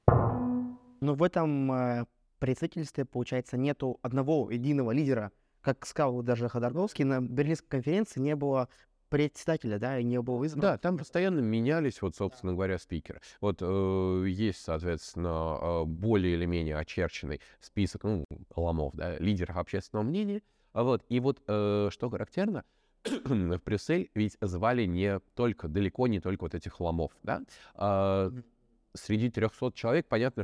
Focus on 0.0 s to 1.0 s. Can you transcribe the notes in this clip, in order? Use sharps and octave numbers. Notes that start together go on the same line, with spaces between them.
A2
A2
B3